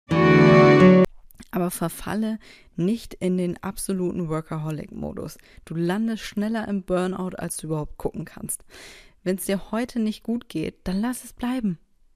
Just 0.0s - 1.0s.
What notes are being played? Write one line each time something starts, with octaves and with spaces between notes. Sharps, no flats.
E2 D3 E3 A3 F#4 D5
F#3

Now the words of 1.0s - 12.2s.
Aber verfalle nicht in den absoluten Workaholic-Modus. Du landest schneller im Burnout, als du überhaupt gucken kannst. Wenn es dir heute nicht gut geht, dann lass es bleiben.